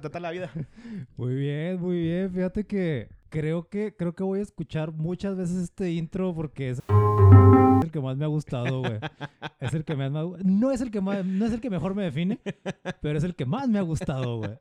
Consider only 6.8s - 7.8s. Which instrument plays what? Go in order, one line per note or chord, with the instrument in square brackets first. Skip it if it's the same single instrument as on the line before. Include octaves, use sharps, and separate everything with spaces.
[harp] G#2
G2
[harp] G#2 [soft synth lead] C4
[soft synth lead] C4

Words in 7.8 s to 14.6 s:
el que más me ha gustado, güey. es el que más me ha no es el que más no es el que mejor me define, pero es el que más me ha gustado, güey.